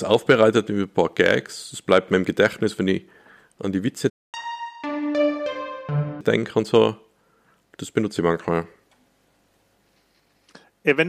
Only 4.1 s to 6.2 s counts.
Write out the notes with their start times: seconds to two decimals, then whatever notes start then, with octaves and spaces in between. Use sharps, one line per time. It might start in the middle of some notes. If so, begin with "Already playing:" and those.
4.34 A#5
4.84 D4
5.15 D5
5.46 C5
5.89 D3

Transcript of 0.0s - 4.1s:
aufbereitet mit ein paar Gags, das bleibt mir im Gedächtnis, wenn ich an die Witze